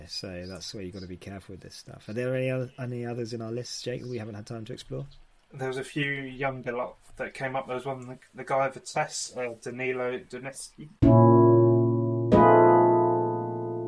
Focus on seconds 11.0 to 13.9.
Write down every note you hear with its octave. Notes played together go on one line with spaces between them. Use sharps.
A#2 C#4 E4
F3 A3 F4 G#4 B4 D#5